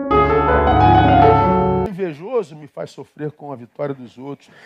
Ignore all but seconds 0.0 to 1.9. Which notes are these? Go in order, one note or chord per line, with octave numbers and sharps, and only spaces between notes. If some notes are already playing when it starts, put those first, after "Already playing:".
Already playing: C#4
D2 G#4
D3 A4
D2 B4
G#2 F#5
G#5
F3
F#5
C#4 F5
C#3 A4
F#3
C#3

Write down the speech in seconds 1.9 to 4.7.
invejoso me faz sofrer com a vitória dos outros.